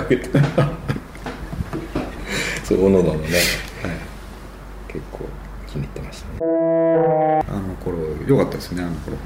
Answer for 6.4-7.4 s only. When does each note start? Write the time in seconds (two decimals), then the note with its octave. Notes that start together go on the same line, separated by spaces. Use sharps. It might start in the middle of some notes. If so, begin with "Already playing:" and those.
Already playing: E3
6.94 D#3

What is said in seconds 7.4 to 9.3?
あの頃良かったですねあの頃。